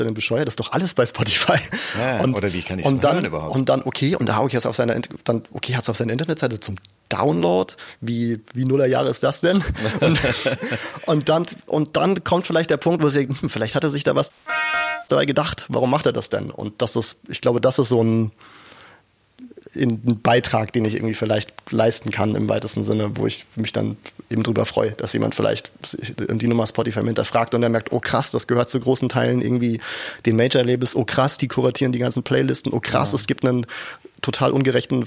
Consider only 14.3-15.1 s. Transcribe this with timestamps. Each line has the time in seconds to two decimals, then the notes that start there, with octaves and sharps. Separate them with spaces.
14.49 D#4 F5
14.73 F5